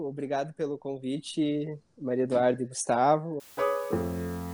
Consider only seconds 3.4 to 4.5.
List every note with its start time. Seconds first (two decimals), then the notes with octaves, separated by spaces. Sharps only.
3.57 G#4 B4 C#5 D6 D#6
3.90 F2 A3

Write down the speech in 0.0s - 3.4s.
Obrigado pelo convite, Maria Eduarda e Gustavo.